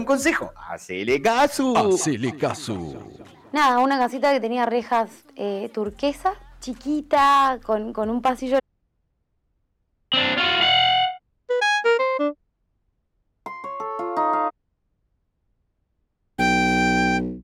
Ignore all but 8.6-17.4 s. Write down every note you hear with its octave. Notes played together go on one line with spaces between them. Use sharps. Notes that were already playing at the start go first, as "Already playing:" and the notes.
C4 D4
F4 F#4
F5 F#5
B4
G#5
A#4
C5
D4
C6
C#5
A4
F4
D#4
F5
B1 G5